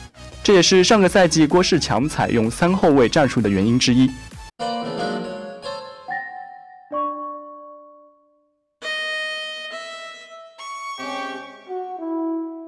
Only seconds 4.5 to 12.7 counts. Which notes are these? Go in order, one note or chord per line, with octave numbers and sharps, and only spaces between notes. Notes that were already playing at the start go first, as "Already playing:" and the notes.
A#3 B4 C5 D5
E2 C#3 A3
F3 F#3 G#3 A#3 D4 D#4
C#5
A4 C5 C#5 G#5
F#5 G5 A6 A#6
D4 D5 C#6
D#5
E5
C#6
C3 G#3 C#4 G4
F#4
E4